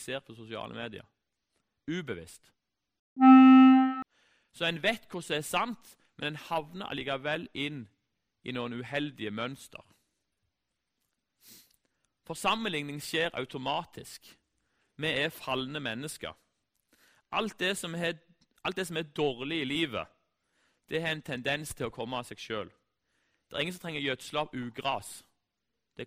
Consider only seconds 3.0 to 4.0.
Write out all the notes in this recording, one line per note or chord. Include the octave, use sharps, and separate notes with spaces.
C4